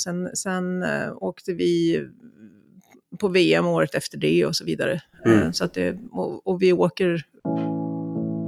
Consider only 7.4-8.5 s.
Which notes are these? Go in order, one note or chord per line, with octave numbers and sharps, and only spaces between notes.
A2 E3 C#4
A2 E3